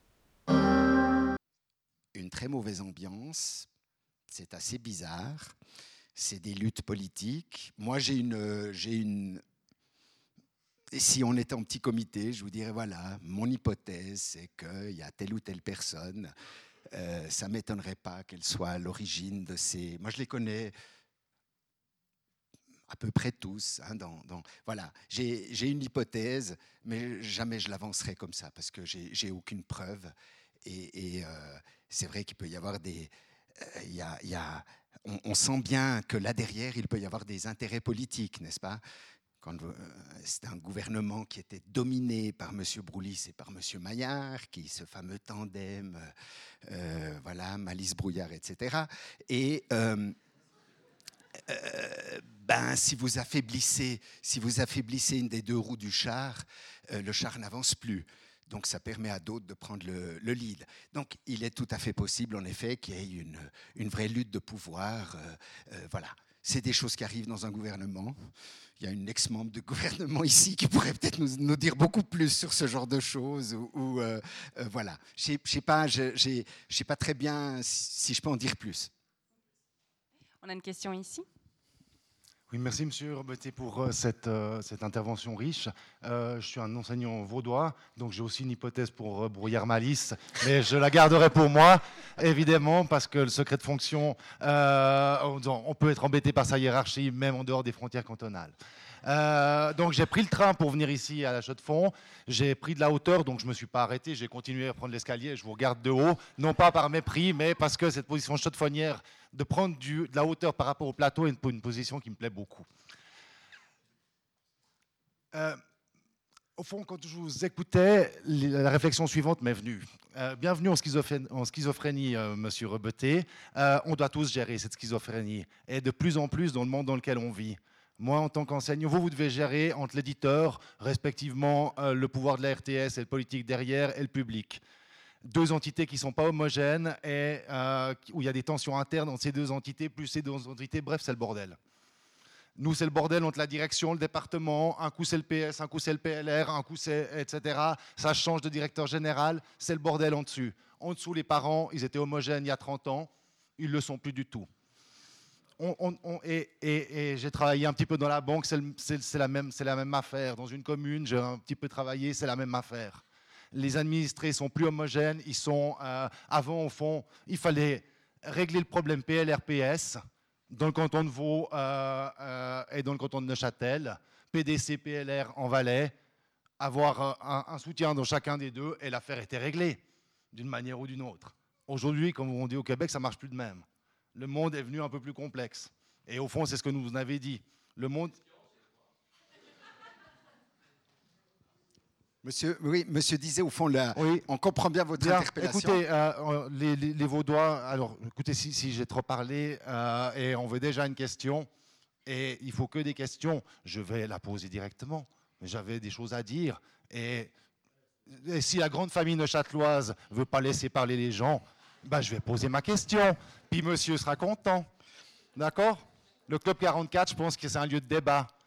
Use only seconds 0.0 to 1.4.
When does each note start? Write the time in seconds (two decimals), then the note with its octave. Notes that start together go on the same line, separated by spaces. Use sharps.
0.48 D#2 D#3 G3 C4